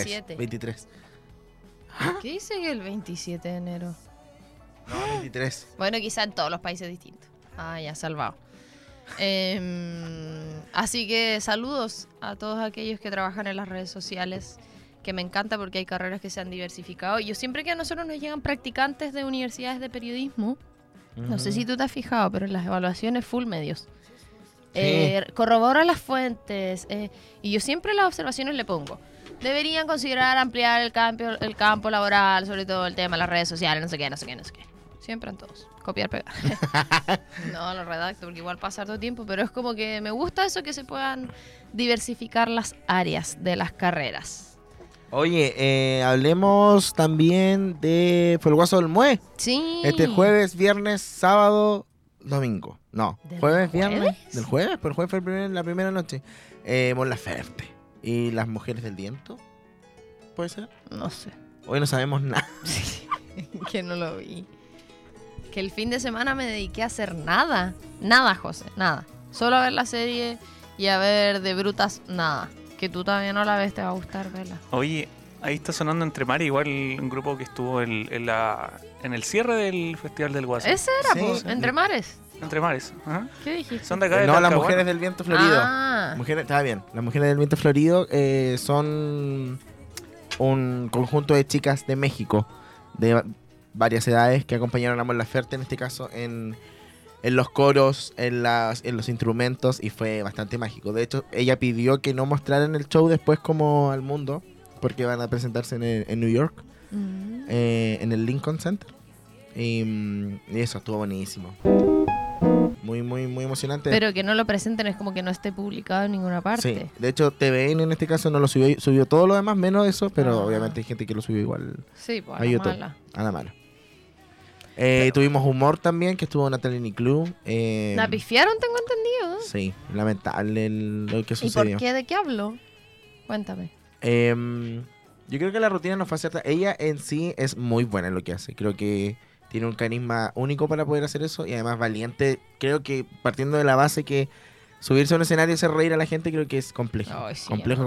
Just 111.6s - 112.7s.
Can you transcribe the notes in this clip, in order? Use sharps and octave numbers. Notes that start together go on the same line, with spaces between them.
G3 B3 D#4 E4
D#4 G4
G#5
F3 A#3 B3 D#4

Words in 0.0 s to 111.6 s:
27. 23. ¿Qué dice que el 27 de enero? No, 23. Bueno, quizá en todos los países distintos. Ah, ya, salvado. Em, así que saludos a todos aquellos que trabajan en las redes sociales, que me encanta porque hay carreras que se han diversificado. Yo siempre que a nosotros nos llegan practicantes de universidades de periodismo, no sé si tú te has fijado, pero en las evaluaciones full medios. Eh, corrobora las fuentes. eh, y yo siempre las observaciones le pongo. Deberían considerar ampliar el campo, el campo laboral, sobre todo el tema de las redes sociales, no sé qué, no sé qué, no sé qué. Siempre en todos. Copiar, pegar. no, lo redacto porque igual pasa todo tiempo, pero es como que me gusta eso que se puedan diversificar las áreas de las carreras. Oye, eh, hablemos también de Fue el Guaso del Mue. Sí. Este jueves, viernes, sábado, domingo. No, ¿Del jueves, viernes. Del jueves, pero el jueves fue el primer- la primera noche. Eh, Mon Laferte. ¿Y las mujeres del viento? ¿Puede ser? No sé. Hoy no sabemos nada. que no lo vi. Que el fin de semana me dediqué a hacer nada. Nada, José, nada. Solo a ver la serie y a ver de brutas, nada. Que tú todavía no la ves, te va a gustar verla. Oye, ahí está sonando Entre Mares, igual un grupo que estuvo en, en la, en el cierre del Festival del Guaso. Ese era, Sí. pues, Entre Mares. Entre Mares. ajá. ¿Qué dijiste? Son de acá de no, las Talcahuano. mujeres del viento florido. Ah, Mujeres, está bien. Las mujeres del viento florido eh, son un conjunto de chicas de México de va- varias edades que acompañaron a Mon Laferte en este caso en, en los coros, en, las, en los instrumentos y fue bastante mágico. De hecho, ella pidió que no mostraran el show después como al mundo porque van a presentarse en, el- en New York, mm. eh, en el Lincoln Center. Y, mm, eso estuvo buenísimo.